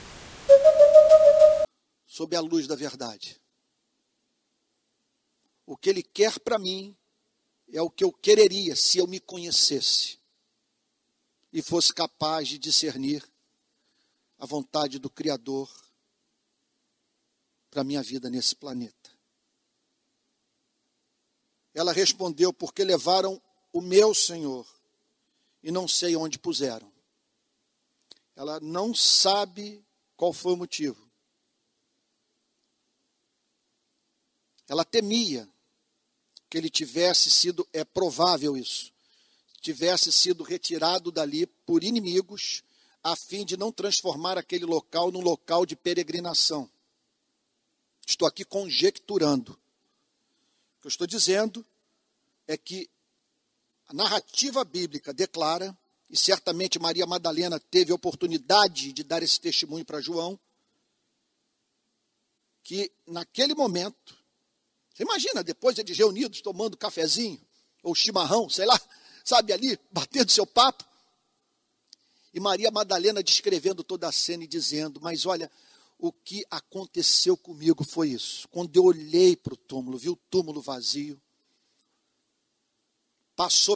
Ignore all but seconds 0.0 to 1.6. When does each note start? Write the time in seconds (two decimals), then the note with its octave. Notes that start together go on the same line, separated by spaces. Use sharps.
0.49 C#5
0.64 D#5
0.79 D5
0.94 D#5
1.10 D#5
1.25 D5
1.40 D#5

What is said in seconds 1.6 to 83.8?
sob a luz da verdade. O que Ele quer para mim é o que eu quereria se eu me conhecesse e fosse capaz de discernir a vontade do Criador para minha vida nesse planeta. Ela respondeu: Porque levaram o meu Senhor e não sei onde puseram. Ela não sabe qual foi o motivo. Ela temia que ele tivesse sido, é provável isso, tivesse sido retirado dali por inimigos, a fim de não transformar aquele local num local de peregrinação. Estou aqui conjecturando. Que eu estou dizendo é que a narrativa bíblica declara e certamente Maria Madalena teve a oportunidade de dar esse testemunho para João, que naquele momento, você imagina, depois eles reunidos tomando cafezinho, ou chimarrão, sei lá, sabe ali, batendo seu papo, e Maria Madalena descrevendo toda a cena e dizendo: Mas olha, o que aconteceu comigo foi isso. Quando eu olhei para o túmulo, vi o túmulo vazio, passou